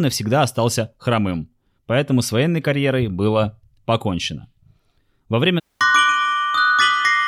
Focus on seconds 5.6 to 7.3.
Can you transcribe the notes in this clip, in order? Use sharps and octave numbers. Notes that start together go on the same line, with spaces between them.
C6 D6 F#6 A#6
D6 D7 F#7 G7
D#7
D#6 F#6
D6 A6 B6 D#7 F#7 G7
D6 A#6 C7